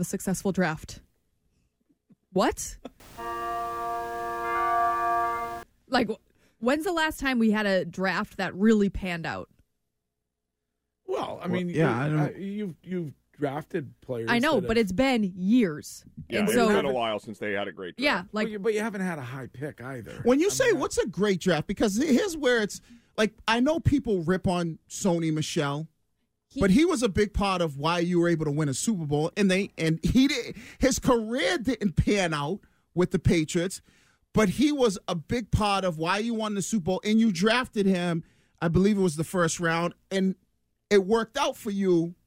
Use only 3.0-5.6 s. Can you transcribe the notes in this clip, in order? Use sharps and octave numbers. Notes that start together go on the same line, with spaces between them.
A#3 F4 A#5
F5
F#5
F5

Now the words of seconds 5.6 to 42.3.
like, when's the last time we had a draft that really panned out? Well, I mean, yeah, I you, don't- uh, you've you've drafted players. I know, but have- it's been years. Yeah, and it's so, been a while since they had a great draft. yeah, but like you, but you haven't had a high pick either. When you I say mean, what's a great draft, because here's where it's like I know people rip on Sony Michel, but he was a big part of why you were able to win a Super Bowl, and they and he did his career didn't pan out with the Patriots, but he was a big part of why you won the Super Bowl, and you drafted him. I believe it was the first round, and it worked out for you